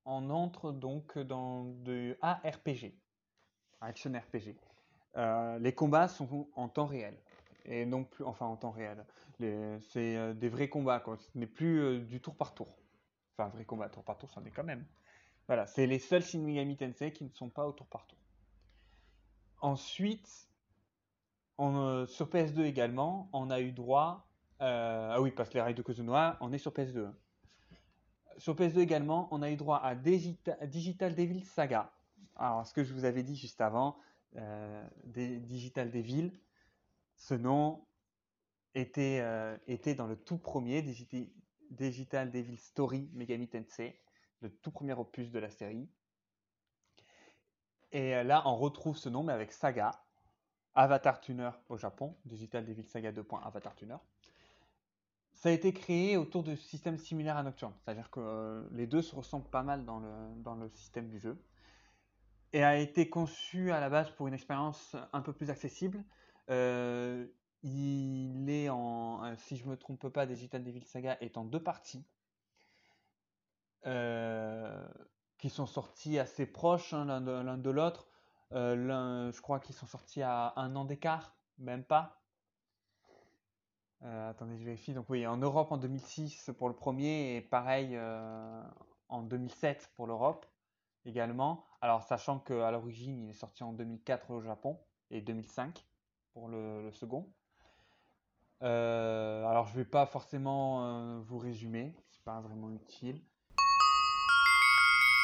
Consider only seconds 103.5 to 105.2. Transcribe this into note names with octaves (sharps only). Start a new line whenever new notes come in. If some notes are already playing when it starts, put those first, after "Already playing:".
C#6
D#6
F6
C7
C#7
F6
C#7